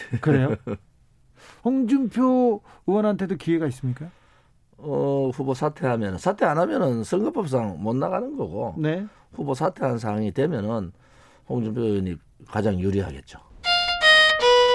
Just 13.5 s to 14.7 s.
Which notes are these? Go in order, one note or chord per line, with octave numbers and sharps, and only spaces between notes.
F5
D#5
B4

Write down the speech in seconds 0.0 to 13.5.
그래요? 홍준표 의원한테도 기회가 있습니까? 어, 후보 사퇴하면, 사퇴 안 하면은 선거법상 못 나가는 거고, 네. 후보 사퇴한 상황이 되면은 홍준표 의원이 가장 유리하겠죠.